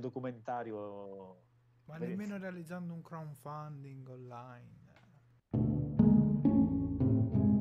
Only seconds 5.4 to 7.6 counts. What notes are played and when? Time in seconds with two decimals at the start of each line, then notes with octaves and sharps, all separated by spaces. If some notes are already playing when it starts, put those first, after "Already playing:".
5.54 D2 B2
5.99 D2 D3 G#3 A#3
6.45 G#1 E2 A3 C#4
7.00 F#1 A2 C3
7.32 B1 G2 C3 G#3